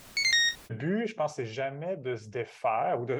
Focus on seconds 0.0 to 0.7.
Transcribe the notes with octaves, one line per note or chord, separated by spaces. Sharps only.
C#7
C7
A#6